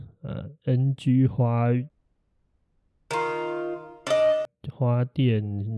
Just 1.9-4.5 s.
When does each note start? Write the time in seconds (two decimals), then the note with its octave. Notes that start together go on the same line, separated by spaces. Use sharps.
3.11 D#3 F4
4.07 D4 D#5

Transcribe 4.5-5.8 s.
花店